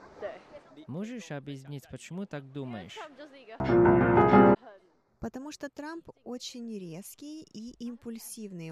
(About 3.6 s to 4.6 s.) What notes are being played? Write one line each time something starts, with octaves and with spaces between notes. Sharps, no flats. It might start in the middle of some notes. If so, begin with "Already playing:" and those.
Already playing: C2
A#2 F3
C2
A#2 F3
C2 G#4
A#2 G3 C4 G#4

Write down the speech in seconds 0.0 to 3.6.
Можешь объяснить, почему так думаешь?